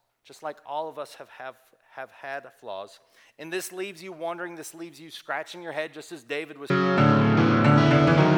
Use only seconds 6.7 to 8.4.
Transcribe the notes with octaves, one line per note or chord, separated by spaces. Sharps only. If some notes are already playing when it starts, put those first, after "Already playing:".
Already playing: C#3 F#3
A2 D3
E3 B3
D3
E4
D3
E3
D#3 F#3